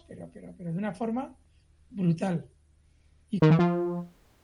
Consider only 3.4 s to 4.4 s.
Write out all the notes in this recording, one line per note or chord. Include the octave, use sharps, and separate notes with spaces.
D#3
E3
F3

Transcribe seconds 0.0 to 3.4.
pero, pero, pero de una forma brutal. Y